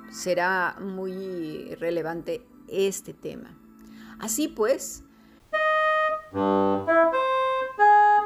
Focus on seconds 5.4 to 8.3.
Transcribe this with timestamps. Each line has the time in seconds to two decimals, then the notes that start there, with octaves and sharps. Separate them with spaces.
5.53 D#5
6.33 G2
6.87 E4
7.12 C5
7.79 G#4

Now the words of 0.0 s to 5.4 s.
será muy relevante este tema. Así pues,